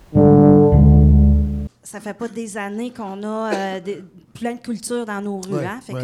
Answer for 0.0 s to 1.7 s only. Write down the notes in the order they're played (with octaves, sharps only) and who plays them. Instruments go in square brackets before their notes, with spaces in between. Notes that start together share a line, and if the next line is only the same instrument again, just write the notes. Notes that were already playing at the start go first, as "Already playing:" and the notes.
[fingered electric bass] G#2 G3 D4 [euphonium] D3
[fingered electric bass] D2 D3 F3 G#3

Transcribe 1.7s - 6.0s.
Ça fait pas des années qu'on a euh, des- plein de cultures dans nos rues. Ouais, hein. Fait ouais.